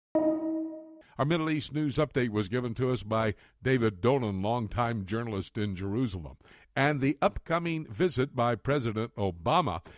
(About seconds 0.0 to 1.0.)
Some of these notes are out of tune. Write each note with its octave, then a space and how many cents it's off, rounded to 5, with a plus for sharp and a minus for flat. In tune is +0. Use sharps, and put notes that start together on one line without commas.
E4 -45 D#5 +0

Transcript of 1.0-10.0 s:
Our Middle East news update was given to us by David Dolan, longtime journalist in Jerusalem and the upcoming visit by President Obama